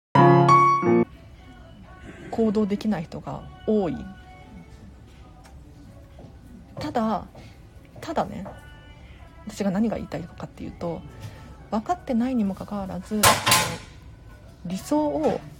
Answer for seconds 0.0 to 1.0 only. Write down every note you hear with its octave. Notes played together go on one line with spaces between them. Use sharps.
C#3 F3 B5
C#6
A#2 F3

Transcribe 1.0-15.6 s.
行動できない人が多い。ただただね私が何が言いたいのかっていうと分かってないにもかかわらず理想を